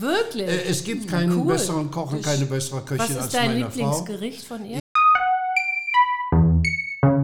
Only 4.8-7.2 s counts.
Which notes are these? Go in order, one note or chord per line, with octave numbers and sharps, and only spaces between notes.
D#6
F#5
D7
B5
E2
C#7
C#3